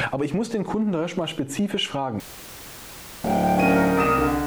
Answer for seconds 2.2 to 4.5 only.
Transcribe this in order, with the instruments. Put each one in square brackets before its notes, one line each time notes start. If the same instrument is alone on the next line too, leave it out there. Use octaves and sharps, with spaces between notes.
[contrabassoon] D1 [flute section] G5
[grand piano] C#4 D#7 [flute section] D#4 A#4
[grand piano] C2 D#6 E7
D3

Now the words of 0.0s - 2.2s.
Aber ich muss den Kunden da erst mal spezifisch fragen.